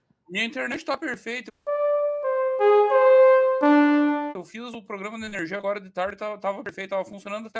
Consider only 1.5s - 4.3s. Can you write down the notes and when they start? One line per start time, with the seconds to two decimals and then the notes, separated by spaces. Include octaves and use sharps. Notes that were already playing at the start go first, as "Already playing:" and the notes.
1.67 D5
2.24 C5
2.60 G#4
2.91 C5
3.62 D4